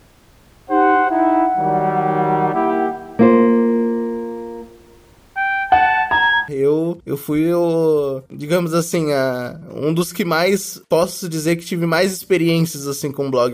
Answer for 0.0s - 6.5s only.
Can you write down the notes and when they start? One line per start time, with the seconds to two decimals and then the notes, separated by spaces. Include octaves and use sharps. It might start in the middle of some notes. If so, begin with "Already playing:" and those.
0.70 D#4 G4 C5 F#5
1.09 D#4 E4 F#5
1.57 D#3 F#3 G3
2.53 A#3 E4 G4
3.19 A#3 F4 C5
5.37 G5
5.72 F#5 A5
6.11 A#5 G#6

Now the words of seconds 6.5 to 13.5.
Eu, eu fui o, digamos assim, a, um dos que mais posso dizer que tive mais experiências assim com o blog.